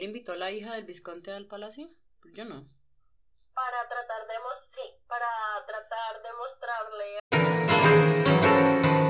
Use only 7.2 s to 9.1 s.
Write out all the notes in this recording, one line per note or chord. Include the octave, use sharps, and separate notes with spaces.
A#2 D3 E3 A#4
A#3 D4 E4 F4 E5
D#3 E3 G#4 A#4 C5
E3 F#3 C#4
E3 F3 F#4 A4 A#4
D#3 F3 B4